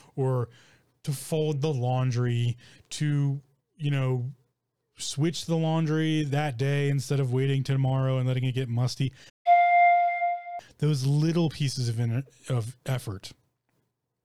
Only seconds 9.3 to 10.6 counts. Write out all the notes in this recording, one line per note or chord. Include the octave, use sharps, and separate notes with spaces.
F5